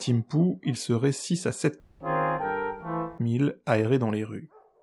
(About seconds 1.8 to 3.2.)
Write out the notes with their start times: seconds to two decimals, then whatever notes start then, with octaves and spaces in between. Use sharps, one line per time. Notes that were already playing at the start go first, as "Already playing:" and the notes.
2.03 D#3 C4 C#4 F4 G#4 A#4
2.39 G2 A4 A#4 G5
2.83 E3 F3 A3